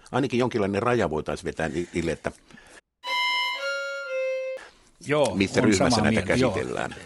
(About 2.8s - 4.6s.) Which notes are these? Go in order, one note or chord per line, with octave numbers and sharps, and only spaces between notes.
B5 C6
C#5 F6
C5